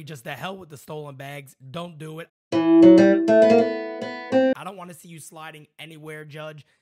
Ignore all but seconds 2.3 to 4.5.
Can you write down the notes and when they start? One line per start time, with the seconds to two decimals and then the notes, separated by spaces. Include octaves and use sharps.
2.52 E3
2.82 F#3
2.98 G3
3.28 A3
3.42 B3
3.50 A#3
3.58 B3
4.01 B3
4.32 C4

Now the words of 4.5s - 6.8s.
I don't want to see you sliding anywhere, Judge.